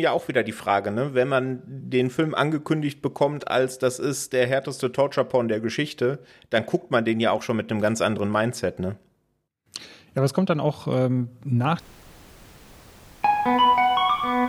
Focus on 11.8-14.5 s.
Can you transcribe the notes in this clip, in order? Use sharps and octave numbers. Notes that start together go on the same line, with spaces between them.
G#5
B3
B5
F#5
C#6
D6
B3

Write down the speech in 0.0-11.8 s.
ja auch wieder die Frage, ne? Wenn man den Film angekündigt bekommt, als das ist der härteste Torture-Porn der Geschichte, dann guckt man den ja auch schon mit einem ganz anderen Mindset, ne? Aber es kommt dann auch ähm, nach